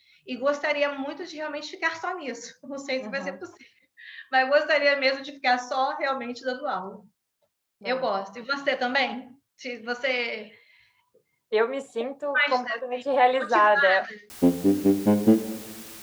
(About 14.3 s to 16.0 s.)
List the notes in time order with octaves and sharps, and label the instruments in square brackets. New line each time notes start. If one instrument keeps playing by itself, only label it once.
[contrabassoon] F2
G2
G2
G#2
A2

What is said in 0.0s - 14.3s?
e gostaria muito de realmente ficar só nisso. Não sei se uhum. vai ser possível, mas gostaria mesmo de ficar só realmente dando aula. Uhum. Eu gosto. E você também? Se você eu me sinto Mas, completamente realizada.